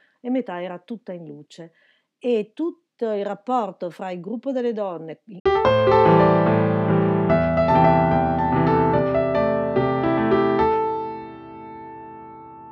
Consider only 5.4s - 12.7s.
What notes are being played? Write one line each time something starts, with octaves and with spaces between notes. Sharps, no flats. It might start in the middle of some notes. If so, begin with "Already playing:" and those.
G4
A4
A2 C5
G4
A4
E3 G3
D5
A2
E3 G3
E2 E5
E5
C3 A5
E3 G5
E5
E2 G5
A5
C3 E3
A4
C3 D5
E5
A3 D5
C3 G4
E4
A3
G4
A4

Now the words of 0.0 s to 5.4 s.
e metà era tutta in luce. E tutto il rapporto fra il gruppo delle donne,